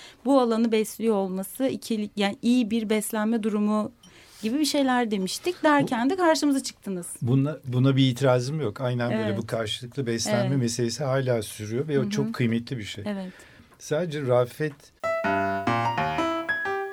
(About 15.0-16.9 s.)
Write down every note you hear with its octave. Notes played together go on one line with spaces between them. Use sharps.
E5
G2
A#2
A#5
D#2
E4
G#6
G4